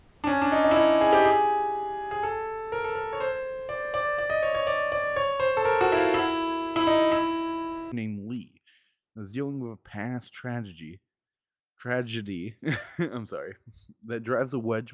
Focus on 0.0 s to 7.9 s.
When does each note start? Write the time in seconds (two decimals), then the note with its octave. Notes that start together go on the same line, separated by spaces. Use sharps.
0.24 D4
0.27 C#4
0.42 D4
0.52 D#4
0.64 D#4
0.71 E4
0.76 D#4
1.01 G#4
1.13 G4
1.25 G#4
2.11 G#4
2.23 A4
2.72 A#4
2.84 A4
2.95 A#4
3.13 C#5
3.20 C5
3.69 D5
3.94 D5
4.18 D5
4.30 D#5
4.43 C#5
4.55 C#5
4.67 D5
4.92 D5
5.16 C#5
5.40 C5
5.57 A4
5.65 A#4
5.81 F#4
5.92 E4
5.97 F4
6.14 E4
6.76 E4
6.87 D#4
7.12 E4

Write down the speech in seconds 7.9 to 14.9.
named Lee that's dealing with a past tragedy tragedy i'm sorry that drives a wedge